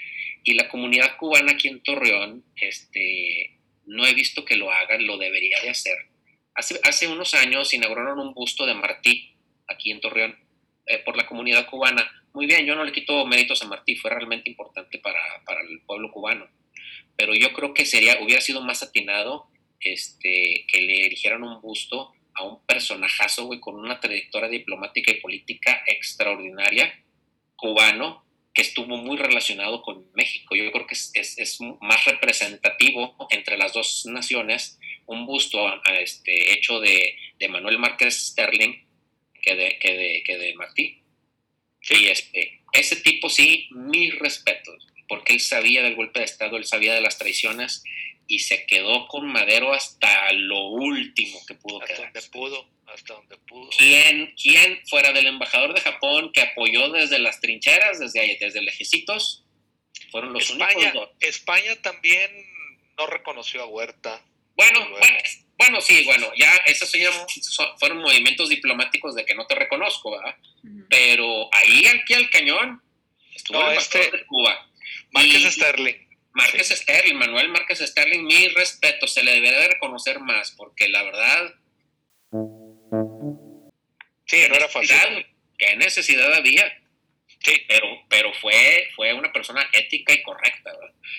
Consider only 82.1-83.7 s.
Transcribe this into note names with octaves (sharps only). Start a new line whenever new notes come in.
A2
A2
D3